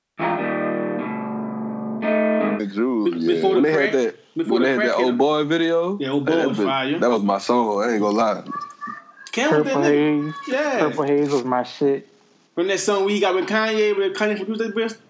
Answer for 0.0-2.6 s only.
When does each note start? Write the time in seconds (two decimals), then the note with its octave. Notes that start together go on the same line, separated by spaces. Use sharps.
0.19 G#2 E3 D4 F4 G5 A#5
0.38 D#2 A#2 D#3 G3
0.99 D2 B2
2.02 A3 D#4
2.40 C3 D#3 G#3 A3